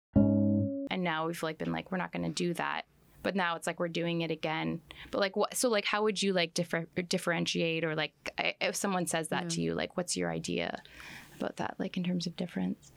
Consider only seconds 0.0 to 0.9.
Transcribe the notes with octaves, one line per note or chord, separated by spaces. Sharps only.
G#2 C#4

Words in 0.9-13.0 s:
And now we've like been like we're not going to do that. But now it's like we're doing it again. But like what so like how would you like differ, differentiate or like I- if someone says that to you like what's your idea about that like in terms of difference?